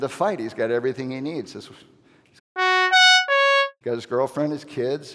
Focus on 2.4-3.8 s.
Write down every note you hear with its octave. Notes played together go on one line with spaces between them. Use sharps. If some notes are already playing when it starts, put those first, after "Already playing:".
F#4
F#5
C#5